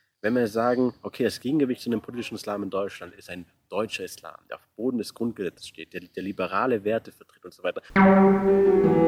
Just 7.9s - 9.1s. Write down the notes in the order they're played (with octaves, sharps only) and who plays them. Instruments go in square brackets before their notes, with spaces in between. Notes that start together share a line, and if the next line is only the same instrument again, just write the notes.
[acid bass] G3
[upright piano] G3
F#3
F#3
E3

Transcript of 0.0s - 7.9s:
Wenn wir sagen, okay, das Gegengewicht zu dem politischen Islam in Deutschland ist ein deutscher Islam, der auf Boden des Grundgesetzes steht, der, der liberale Werte vertritt und so weiter,